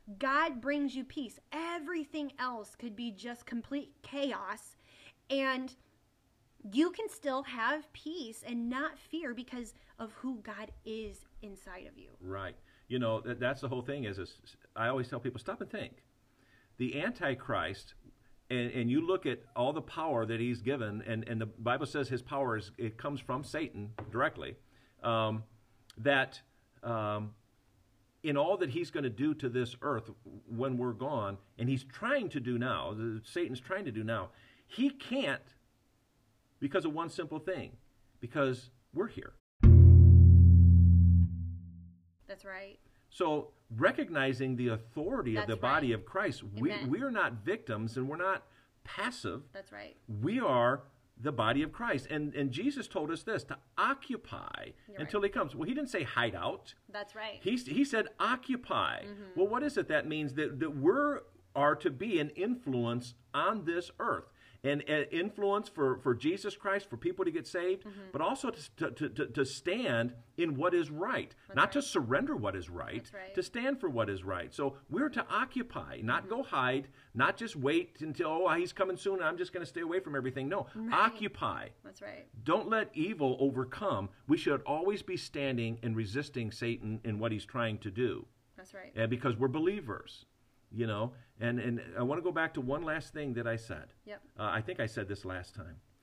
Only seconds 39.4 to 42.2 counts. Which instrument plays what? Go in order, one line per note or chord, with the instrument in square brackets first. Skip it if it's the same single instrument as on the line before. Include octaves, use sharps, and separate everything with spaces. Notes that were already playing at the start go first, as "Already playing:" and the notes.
[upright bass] F2 B2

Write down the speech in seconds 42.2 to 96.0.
That's right. So recognizing the authority of That's the body of Christ, we, we are not victims and we're not passive. That's right. We are the body of Christ. And, and Jesus told us this to occupy You're until he comes. Well, he didn't say hide out. That's right. He, he said occupy. Mm-hmm. Well, what is it? That means that, that we're are to be an influence on this earth. And an influence for, for Jesus Christ, for people to get saved, Mm-hmm. but also to, to, to, to stand in what is right. Not to surrender what is right, That's right. to stand for what is right. So we're to occupy, not Mm-hmm. go hide, not just wait until, oh, he's coming soon, I'm just going to stay away from everything. No, Right. occupy. That's right. Don't let evil overcome. We should always be standing and resisting Satan in what he's trying to do. That's right. And because we're believers, you know. And and I want to go back to one last thing that I said. Yep. Uh, I think I said this last time.